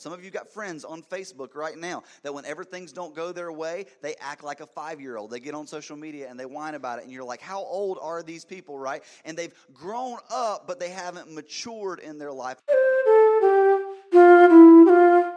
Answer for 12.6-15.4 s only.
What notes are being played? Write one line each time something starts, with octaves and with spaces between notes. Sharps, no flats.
D5
C5
A4
G4
F4
E4
G4
F4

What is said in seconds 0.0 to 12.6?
Some of you got friends on Facebook right now that whenever things don't go their way, they act like a five year old. They get on social media and they whine about it. And you're like, how old are these people, right? And they've grown up, but they haven't matured in their life.